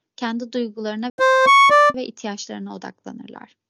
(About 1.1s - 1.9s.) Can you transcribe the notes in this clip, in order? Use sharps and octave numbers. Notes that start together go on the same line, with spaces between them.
C5
C#6
D5